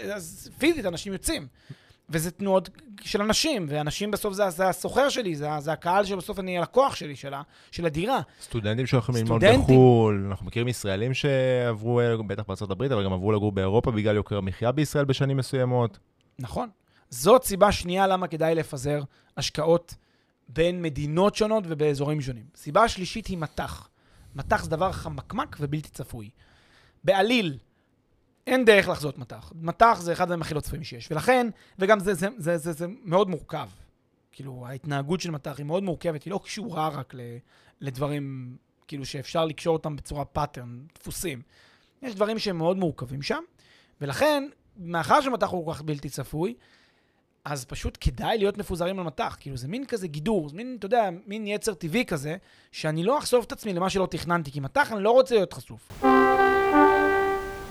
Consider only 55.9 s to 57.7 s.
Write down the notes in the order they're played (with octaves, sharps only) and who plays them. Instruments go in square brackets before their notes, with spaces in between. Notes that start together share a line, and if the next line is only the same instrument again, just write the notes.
[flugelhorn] C4 [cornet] G4
[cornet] G4
[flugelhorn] D4 [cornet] G4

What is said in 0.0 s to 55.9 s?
אז פיזית אנשים יוצאים. וזה תנועות של אנשים, ואנשים בסוף זה, זה הסוחר שלי, זה, זה הקהל שבסוף אני הלקוח שלי, של, ה, של הדירה. סטודנטים שהולכים ללמוד. בחו"ל, אנחנו מכירים ישראלים שעברו, אה, בטח הברית, אבל גם עברו לגור באירופה בגלל יוקר המחיה בישראל בשנים מסוימות. נכון. זאת סיבה שנייה למה כדאי לפזר השקעות בין מדינות שונות ובאזורים שונים. סיבה שלישית היא מטח. מטח זה דבר חמקמק ובלתי צפוי. בעליל, אין דרך לחזות מטח. מטח זה אחד הדברים הכי לא צפויים שיש. ולכן, וגם זה, זה, זה, זה, זה מאוד מורכב. כאילו, ההתנהגות של מטח היא מאוד מורכבת, היא לא קשורה רק ל, לדברים, כאילו, שאפשר לקשור אותם בצורה pattern, דפוסים. יש דברים שהם מאוד מורכבים שם, ולכן, מאחר שמטח הוא כל כך בלתי צפוי, אז פשוט כדאי להיות מפוזרים על מטח. כאילו, זה מין כזה גידור, זה מין, אתה יודע, מין יצר טבעי כזה, שאני לא אחשוף את עצמי למה שלא תכננתי, כי מטח אני לא רוצה להיות חשוף.